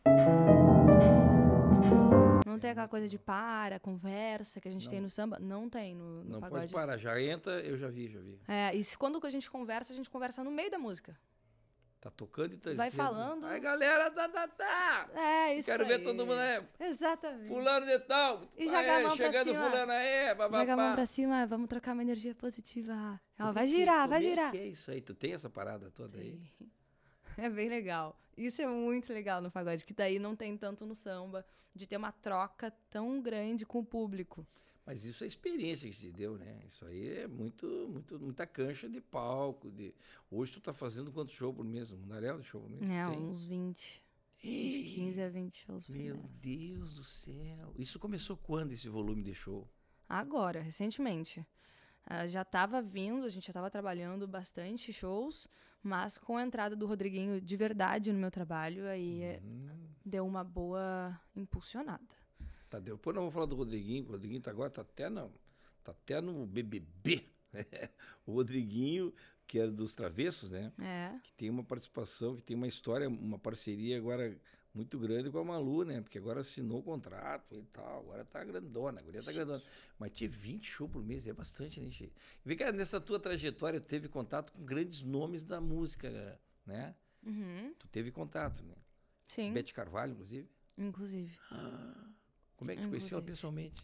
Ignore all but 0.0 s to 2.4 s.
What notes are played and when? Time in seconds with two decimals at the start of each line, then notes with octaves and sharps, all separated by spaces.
0.06 C#3 E5
0.26 E3
0.47 F1 D#5
0.67 D#2
0.88 G#3 D5
1.08 E2
1.29 E2
1.50 B2
1.71 G3
1.92 A#3
2.11 G2 C5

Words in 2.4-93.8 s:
Não é tem aquela coisa de bom. para, conversa que a gente Não. tem no samba. Não tem no, no Não pagode. pode parar, já entra, eu já vi, já vi. É, e se, quando a gente conversa, a gente conversa no meio da música. Tá tocando e tá Vai dizendo, falando. Aí, galera, tá, tá, tá. É, isso Quero ver aí. todo mundo aí. Exatamente. Fulano de tal. E joga a Aê, mão pra chegando cima. fulano aí, bababá. Joga a mão pra cima, vamos trocar uma energia positiva. Ela vai girar, vai girar. que é isso aí? Tu tem essa parada toda aí? É bem legal. Isso é muito legal no pagode, que daí não tem tanto no samba, de ter uma troca tão grande com o público. Mas isso é experiência que te deu, né? Isso aí é muito, muito, muita cancha de palco. De... Hoje tu tá fazendo quantos shows por mês? Um mundaréu de show por mês? É, Tem? uns 20. Uns 15 a 20 shows por Meu mês. Deus do céu. Isso começou quando esse volume de show? Agora, recentemente. Ah, já estava vindo, a gente já estava trabalhando bastante shows, mas com a entrada do Rodriguinho de verdade no meu trabalho, aí é, Hum, deu uma boa impulsionada. tá, depois nós vamos falar do Rodriguinho. O Rodriguinho tá agora tá até, não, tá até no BBB. o Rodriguinho, que era dos Travessos, né? É. que tem uma participação, que tem uma história, uma parceria agora muito grande com a Malu, né? Porque agora assinou o contrato e tal, agora tá grandona, a guria tá grandona. Mas ter 20 shows por mês é bastante, né, Che? Vê que nessa tua trajetória tu teve contato com grandes nomes da música, né? Uhum. Tu teve contato, né? Sim, Bete Carvalho, inclusive. inclusive. Como é que tu conheceu ela pessoalmente?